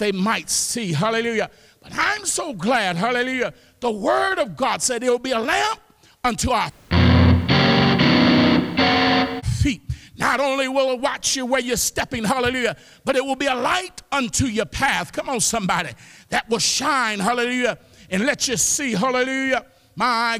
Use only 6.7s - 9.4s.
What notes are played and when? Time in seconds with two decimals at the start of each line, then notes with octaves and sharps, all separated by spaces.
6.92 F2 B2
7.50 C#3 F#3 A#3 C#4 G4
8.00 F3 B3 C#4 D#4 E4 F#4
8.78 C4 D4 A#4 C#5 F#5